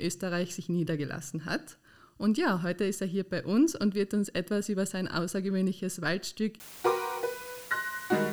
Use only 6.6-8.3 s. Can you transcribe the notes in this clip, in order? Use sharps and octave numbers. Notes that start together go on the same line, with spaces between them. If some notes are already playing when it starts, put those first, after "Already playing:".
F#4 A#4 B4 G5 C6 D6
B4
C6 F#6 A#6
D#3 G3 G#3 D#4 F#4